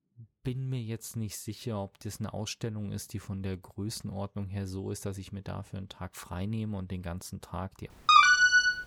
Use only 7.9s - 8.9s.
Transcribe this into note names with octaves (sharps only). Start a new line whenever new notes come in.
D#6
D6
F#6